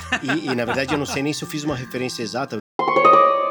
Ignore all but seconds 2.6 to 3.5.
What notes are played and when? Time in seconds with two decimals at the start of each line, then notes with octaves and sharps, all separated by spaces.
2.79 C6
2.88 C#6
2.96 C#5
3.05 D#5
3.13 D5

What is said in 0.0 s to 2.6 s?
E, e, na verdade, eu não sei nem se eu fiz uma referência exata, eu